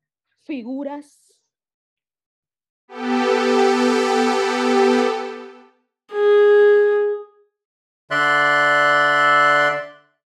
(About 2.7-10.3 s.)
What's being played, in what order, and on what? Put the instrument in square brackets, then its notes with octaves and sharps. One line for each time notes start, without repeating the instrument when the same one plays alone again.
[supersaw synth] B3 G4 A4
[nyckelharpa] G#4
[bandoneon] D3 D5 E5 C6 F#6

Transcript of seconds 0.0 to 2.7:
figuras,